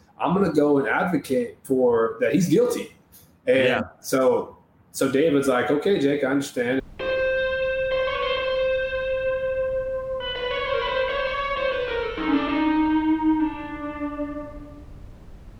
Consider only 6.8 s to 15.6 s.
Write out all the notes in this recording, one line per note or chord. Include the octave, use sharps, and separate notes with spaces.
C5
C5
C#5
B4
C5
C5
B4
B4
C#5
C5
A#4
B4
C5
C#5
C5
C#5
C5
B4
A#4
A4
D#4
C#4
D4
D#4
D4